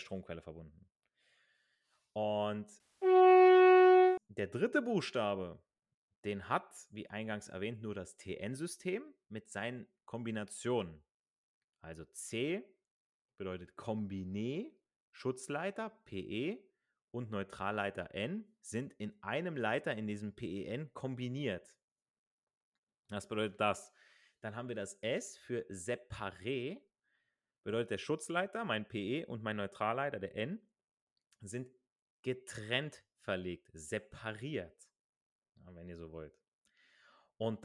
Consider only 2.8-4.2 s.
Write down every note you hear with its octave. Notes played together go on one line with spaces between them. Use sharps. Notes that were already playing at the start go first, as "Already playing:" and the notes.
F#4